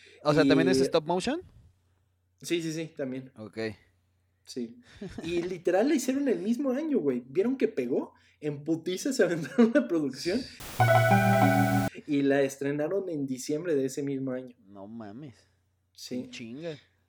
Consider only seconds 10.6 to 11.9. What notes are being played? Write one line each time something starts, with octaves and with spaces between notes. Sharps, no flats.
A#2 F#5
E5
F#5
G3 G5
E5
C#4 F#5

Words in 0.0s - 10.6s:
O sea, ¿también es stop motion? Sí, sí, sí, también. Ok. Sí. Y literal la hicieron el mismo año, güey. Vieron que pegó, en putiza se aventaron la producción